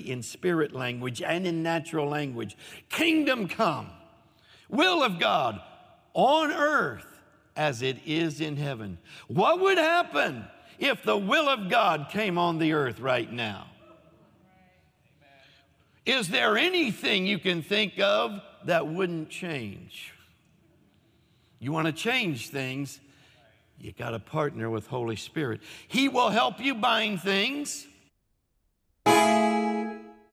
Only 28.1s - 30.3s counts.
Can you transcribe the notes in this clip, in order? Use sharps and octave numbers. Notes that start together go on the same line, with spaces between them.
A3 E4 F4 G#4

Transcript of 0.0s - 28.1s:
in spirit language and in natural language Kingdom come, will of God on earth as it is in heaven. What would happen if the will of God came on the earth right now? Is there anything you can think of that wouldn't change? You want to change things, you got to partner with Holy Spirit. He will help you bind things.